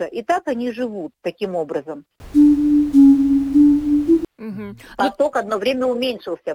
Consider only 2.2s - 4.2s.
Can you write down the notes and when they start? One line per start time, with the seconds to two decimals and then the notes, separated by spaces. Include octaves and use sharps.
2.35 D4
2.94 C#4
3.53 D4
4.08 E4